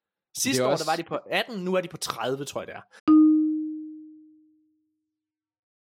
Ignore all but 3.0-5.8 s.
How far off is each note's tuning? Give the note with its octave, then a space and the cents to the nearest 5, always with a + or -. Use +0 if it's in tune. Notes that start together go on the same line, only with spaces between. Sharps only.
D#4 -10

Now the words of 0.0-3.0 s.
Sidste år, også... der var de på 18, nu er de på 30, tror jeg det er.